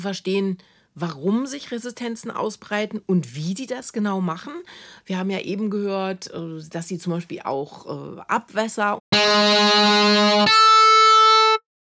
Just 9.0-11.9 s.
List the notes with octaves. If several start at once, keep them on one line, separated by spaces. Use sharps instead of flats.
G#3
A4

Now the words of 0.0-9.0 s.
verstehen, warum sich Resistenzen ausbreiten und wie die das genau machen. Wir haben ja eben gehört, äh, dass sie zum Beispiel auch äh, Abwässer